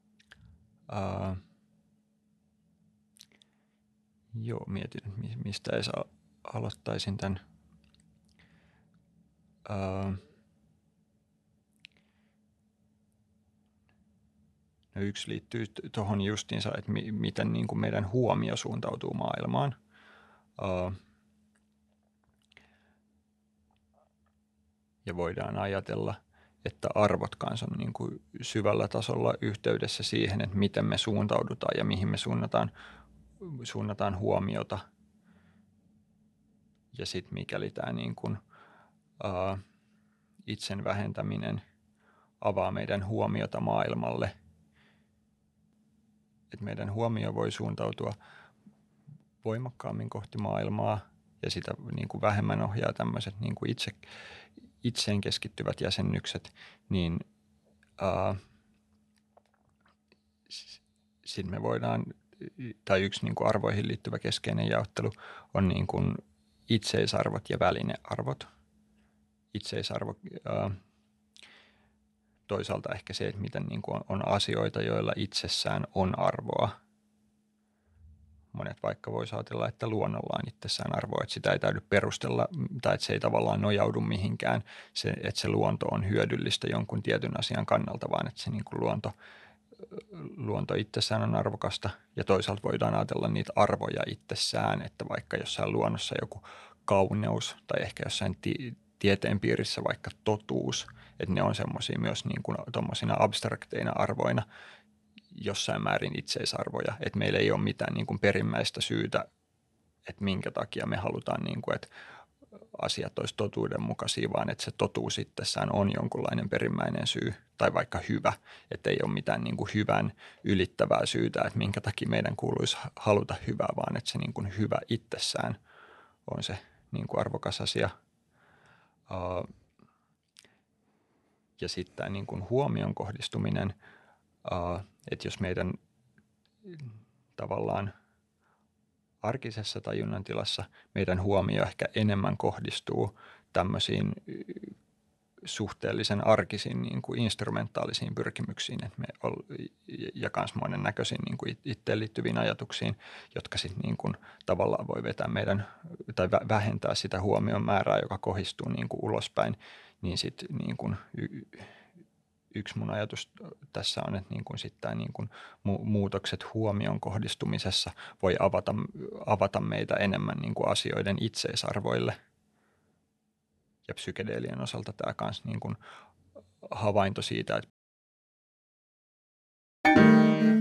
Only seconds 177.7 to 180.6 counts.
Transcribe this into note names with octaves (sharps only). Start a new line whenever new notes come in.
D#4 G5 A6 C#7
D#3 G3 A3
A3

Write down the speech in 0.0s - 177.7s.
Uh, Joo, mietin, mistä edes aloittaisin tämän. Öö, no yksi liittyy tuohon justiinsa, että mi- miten niin kuin meidän huomio suuntautuu maailmaan. Öö, ja voidaan ajatella, että arvot kanssa on niin kuin syvällä tasolla yhteydessä siihen, että miten me suuntaudutaan ja mihin me suunnataan suunnataan huomiota. Ja sitten mikäli tämä niin kuin, ää, itsen vähentäminen avaa meidän huomiota maailmalle, että meidän huomio voi suuntautua voimakkaammin kohti maailmaa ja sitä niin kuin vähemmän ohjaa tämmöiset niin kuin itse, itseen keskittyvät jäsennykset, niin sitten me voidaan tai yksi niin kuin arvoihin liittyvä keskeinen jaottelu on niin kuin itseisarvot ja välinearvot. Itseisarvo, ää, toisaalta ehkä se, että miten niin kuin on asioita, joilla itsessään on arvoa. Monet vaikka voisi ajatella, että luonnolla on itsessään arvoa, että sitä ei täydy perustella tai että se ei tavallaan nojaudu mihinkään, se, että se luonto on hyödyllistä jonkun tietyn asian kannalta, vaan että se niin kuin luonto– luonto itsessään on arvokasta. Ja toisaalta voidaan ajatella niitä arvoja itsessään, että vaikka jossain luonnossa joku kauneus tai ehkä jossain ti- tieteen piirissä vaikka totuus, että ne on semmoisia myös niin kuin abstrakteina arvoina jossain määrin itseisarvoja, että meillä ei ole mitään niin kuin perimmäistä syytä, että minkä takia me halutaan, niin kuin, että asiat olisi totuudenmukaisia, vaan että se totuus itsessään on jonkunlainen perimmäinen syy tai vaikka hyvä, että ei ole mitään niin kuin hyvän ylittävää syytä, että minkä takia meidän kuuluisi haluta hyvää, vaan että se niin kuin hyvä itsessään on se niin kuin arvokas asia. Ja sitten tämä niin kuin huomion kohdistuminen, että jos meidän tavallaan– arkisessa tajunnan tilassa meidän huomio ehkä enemmän kohdistuu tämmöisiin suhteellisen arkisiin niin kuin instrumentaalisiin pyrkimyksiin että me ol, ja myös monen näköisiin niin kuin itteen liittyviin ajatuksiin, jotka sitten niin kuin tavallaan voi vetää meidän tai vähentää sitä huomion määrää, joka kohdistuu niin kuin ulospäin, niin sitten niin kuin yksi mun ajatus tässä on, että niin kuin sitten niin kuin muutokset huomion kohdistumisessa voi avata, avata meitä enemmän niin kuin asioiden itseisarvoille. Ja psykedeelien osalta tämä kanssa niin kuin havainto siitä, että